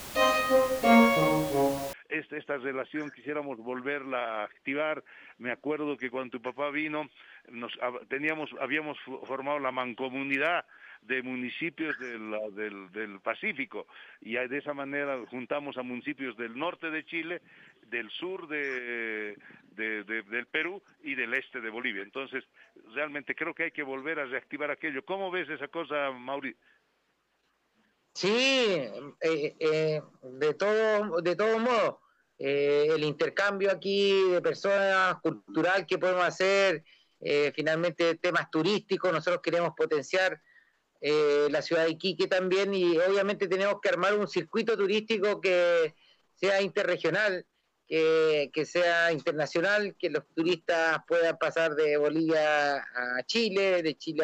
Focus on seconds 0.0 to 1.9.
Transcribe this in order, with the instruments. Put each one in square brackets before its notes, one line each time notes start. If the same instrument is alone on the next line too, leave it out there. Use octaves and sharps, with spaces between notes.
[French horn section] C4 [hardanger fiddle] D#5
[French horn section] C4
[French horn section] A#3 [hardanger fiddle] C#5
[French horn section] D#3
C#3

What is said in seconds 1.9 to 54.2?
Esta, esta relación quisiéramos volverla a activar. Me acuerdo que cuando tu papá vino, nos, teníamos, habíamos formado la mancomunidad de municipios del, del, Pacífico y de esa manera juntamos a municipios del norte de Chile, del sur de, de- de- del Perú y del este de Bolivia. Entonces, realmente creo que hay que volver a reactivar aquello. ¿Cómo ves esa cosa, Mauri? Sí, eh, eh, de todo, de todo modo, eh, el intercambio aquí de personas cultural que podemos hacer, eh, finalmente temas turísticos, nosotros queremos potenciar eh, la ciudad de Iquique también y obviamente tenemos que armar un circuito turístico que sea interregional, que, que sea internacional, que los turistas puedan pasar de Bolivia a Chile, de Chile